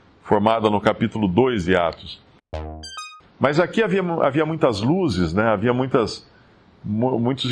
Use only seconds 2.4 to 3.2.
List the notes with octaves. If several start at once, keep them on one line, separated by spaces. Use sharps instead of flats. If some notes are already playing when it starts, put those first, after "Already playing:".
D#2
G6
D#6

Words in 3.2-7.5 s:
Mas aqui havia, havia muitas luzes, né? havia muitas, muitos